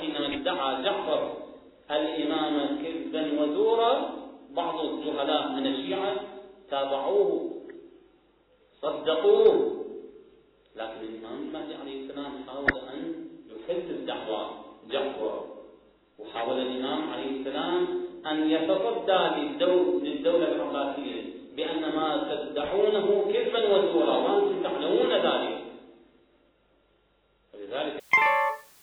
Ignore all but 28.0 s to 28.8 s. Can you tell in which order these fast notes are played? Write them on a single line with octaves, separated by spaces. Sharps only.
C6 A4 D5 C#5